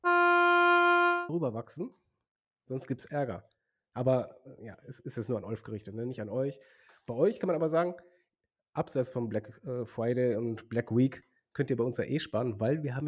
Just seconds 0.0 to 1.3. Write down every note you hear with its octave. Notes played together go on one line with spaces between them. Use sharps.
F4